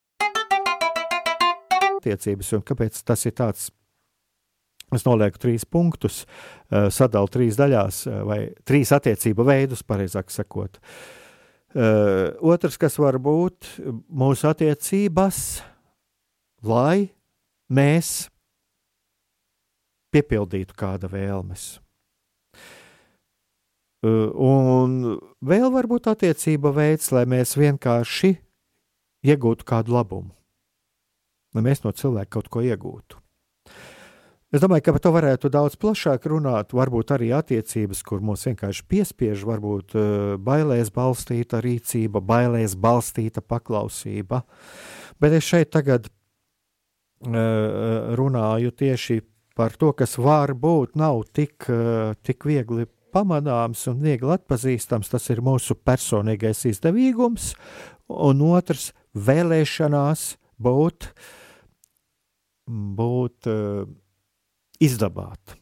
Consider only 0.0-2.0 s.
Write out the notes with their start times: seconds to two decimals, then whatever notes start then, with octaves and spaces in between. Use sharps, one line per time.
0.20 G#4
0.35 A4
0.51 G4
0.66 F4
0.81 E4
0.96 E4
1.11 F4
1.26 E4
1.40 F4
1.71 F#4
1.81 G4